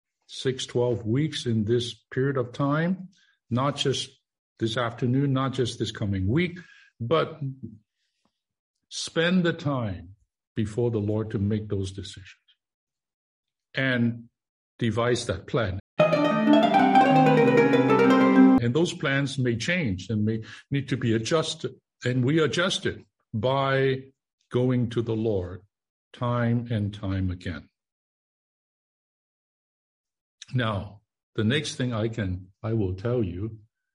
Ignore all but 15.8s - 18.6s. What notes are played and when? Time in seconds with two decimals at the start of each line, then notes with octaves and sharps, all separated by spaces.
15.99 E3 D#5
16.13 D4 D5
16.24 D#5
16.31 A3
16.47 D4
16.53 E5
16.63 G3 F5
16.74 G5
16.79 C4 F#5
16.94 C4 G5
17.01 C5
17.05 C#5
17.10 D#3
17.16 C5
17.26 A3 B4
17.37 A#4
17.42 C3
17.47 B4
17.57 C#4 A#4
17.73 C3 B4
17.88 G3 A4
17.99 A#4
18.04 C4
18.10 C5
18.20 G3 C5
18.36 C4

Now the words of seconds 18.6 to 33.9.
And those plans may change and may need to be adjusted. And we adjust it by going to the Lord time and time again. Now, the next thing I can, I will tell you